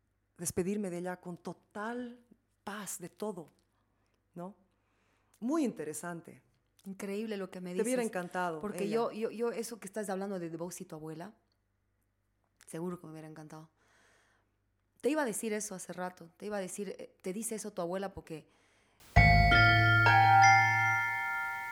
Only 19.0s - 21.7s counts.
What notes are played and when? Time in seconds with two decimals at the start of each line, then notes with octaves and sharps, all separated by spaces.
19.16 G#1 D2 F5 B6 C#7
19.51 A2 F6 A6 G7
20.06 G5 G#5 A#5
20.42 A6 C7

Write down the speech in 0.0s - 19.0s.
despedirme de ella con total paz de todo, ¿no? Muy interesante. Increíble lo que me Te dices. hubiera encantado, Porque ella. yo, yo, yo, eso que estás hablando de vos y tu abuela, seguro que me hubiera encantado. Te iba a decir eso hace rato. Te iba a decir, eh, te dice eso tu abuela porque